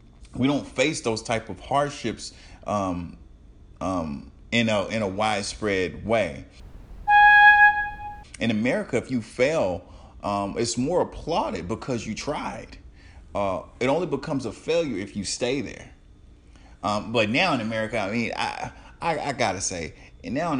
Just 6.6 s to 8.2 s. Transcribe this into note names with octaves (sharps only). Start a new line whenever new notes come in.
G#5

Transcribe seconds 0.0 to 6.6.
We don't face those type of hardships um, um, in a in a widespread way.